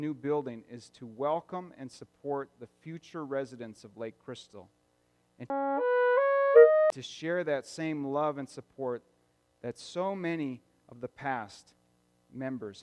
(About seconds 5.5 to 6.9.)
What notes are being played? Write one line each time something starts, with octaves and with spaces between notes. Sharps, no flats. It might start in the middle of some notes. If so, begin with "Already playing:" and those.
Already playing: C#4
B4
C#5
A#4 D#5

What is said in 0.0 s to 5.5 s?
new building is to welcome and support the future residents of Lake Crystal and